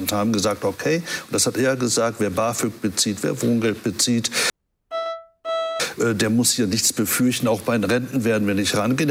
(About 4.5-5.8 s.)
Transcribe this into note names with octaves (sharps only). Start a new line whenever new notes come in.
E5
E5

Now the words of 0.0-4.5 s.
und haben gesagt, okay, und das hat er gesagt, wer BAföG bezieht, wer Wohngeld bezieht,